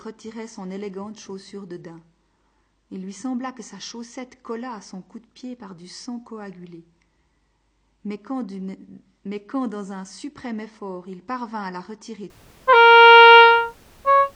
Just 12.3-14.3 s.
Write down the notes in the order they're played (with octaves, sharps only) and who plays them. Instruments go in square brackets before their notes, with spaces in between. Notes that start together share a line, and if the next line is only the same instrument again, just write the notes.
[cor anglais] C5
A#4
C#5